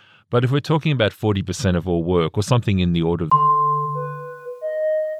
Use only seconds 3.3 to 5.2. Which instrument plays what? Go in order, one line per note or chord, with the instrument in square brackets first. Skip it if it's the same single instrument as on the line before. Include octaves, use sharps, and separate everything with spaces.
[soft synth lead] D3 [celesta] C6
[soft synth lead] B4
D#5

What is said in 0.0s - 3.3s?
but if we're talking about 40% of all work or something in the order of